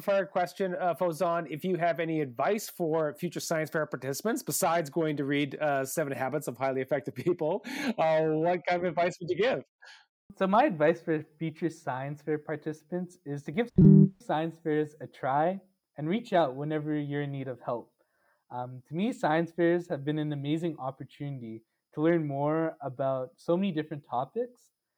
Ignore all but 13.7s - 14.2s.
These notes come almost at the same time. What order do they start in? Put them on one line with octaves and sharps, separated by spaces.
F#3 D#3 G3